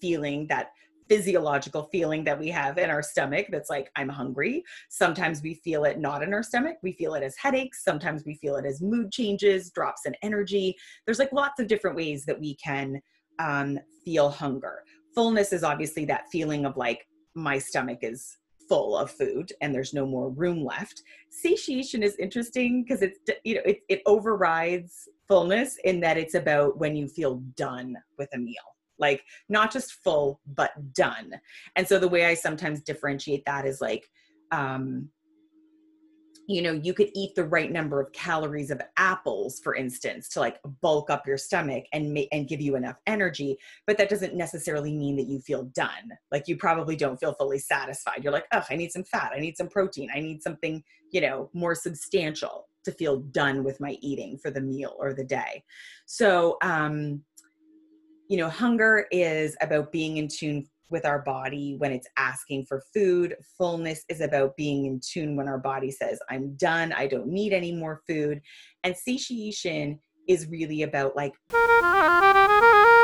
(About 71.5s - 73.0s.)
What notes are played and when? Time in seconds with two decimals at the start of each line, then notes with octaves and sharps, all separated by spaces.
71.54 A#4
71.68 A#4
71.82 F4
71.94 G4
72.02 D#4
72.08 F4
72.21 G4
72.34 G4
72.48 G#4
72.61 A#4
72.73 G#4
72.84 A#4